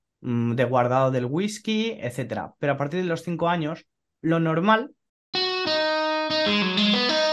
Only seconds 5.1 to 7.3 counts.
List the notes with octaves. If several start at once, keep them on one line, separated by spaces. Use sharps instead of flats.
F#4
D#4
D#4
G#3
F#3
G#3
B3
D#4